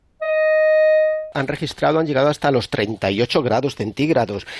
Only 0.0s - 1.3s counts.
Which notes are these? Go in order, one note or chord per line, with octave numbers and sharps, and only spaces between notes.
D#5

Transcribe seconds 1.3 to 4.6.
han registrado, han llegado hasta los 38 grados centígrados.